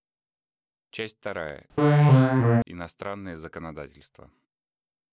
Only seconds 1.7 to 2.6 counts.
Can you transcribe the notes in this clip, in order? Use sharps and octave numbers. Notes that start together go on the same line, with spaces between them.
D3
C3
A#2